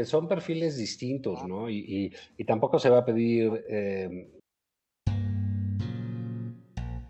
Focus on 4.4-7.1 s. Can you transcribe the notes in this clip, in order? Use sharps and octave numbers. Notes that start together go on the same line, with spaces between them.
G2 A#3
A#2 C#3 F3 F#3
A#1